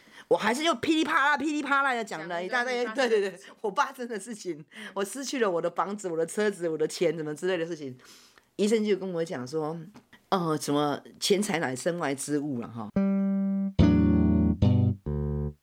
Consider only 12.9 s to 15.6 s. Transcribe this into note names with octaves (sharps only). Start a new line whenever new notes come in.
G3
E2 A2 F#3 D4
G2 B2
D2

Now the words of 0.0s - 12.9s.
我还是又噼里啪啦、噼里啪啦的讲了一大堆。对对对，我爸真的事情，我失去了我的房子、我的车子、我的钱，什么之类的事情。医生就跟我讲说，哦，什么钱财乃身外之物了哈。